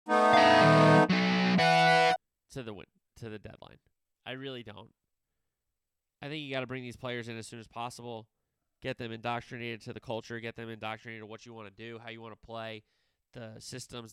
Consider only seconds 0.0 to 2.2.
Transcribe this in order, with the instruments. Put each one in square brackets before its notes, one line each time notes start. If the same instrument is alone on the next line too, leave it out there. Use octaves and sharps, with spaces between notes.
[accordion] A3 B3 D#4
[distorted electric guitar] B4 F5
D#3 G3
F#3 D#4
[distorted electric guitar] E4 B4 [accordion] F#5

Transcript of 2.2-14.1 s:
to the win to the deadline. I really don't. I think you got to bring these players in as soon as possible, get them indoctrinated to the culture, get them indoctrinated to what you want to do, how you want to play, the systems,